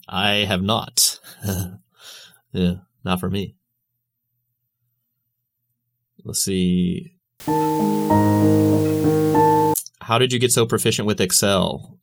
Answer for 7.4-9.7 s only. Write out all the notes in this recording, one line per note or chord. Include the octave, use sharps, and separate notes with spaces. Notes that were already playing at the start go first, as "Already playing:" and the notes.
D#3 A5
G#3
G#2 A#5
D#3
D#3
D#3
D#3 A5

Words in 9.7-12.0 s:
How did you get so proficient with Excel?